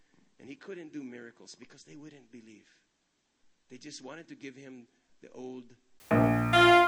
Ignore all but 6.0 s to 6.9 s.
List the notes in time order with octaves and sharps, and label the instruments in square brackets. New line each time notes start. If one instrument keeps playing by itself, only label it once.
[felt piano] A#1
[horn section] F4